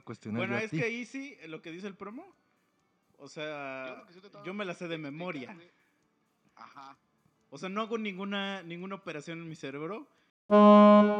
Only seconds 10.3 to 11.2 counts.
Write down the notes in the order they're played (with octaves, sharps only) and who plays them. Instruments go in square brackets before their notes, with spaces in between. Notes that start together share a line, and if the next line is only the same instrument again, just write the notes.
[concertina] G#3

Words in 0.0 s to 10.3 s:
a cuestionar Bueno, yo a es ti. que ahí sí, lo que dice el promo. O sea, tratando yo me la sé de memoria. Ajá. O sea, no hago ninguna, ninguna operación en mi cerebro,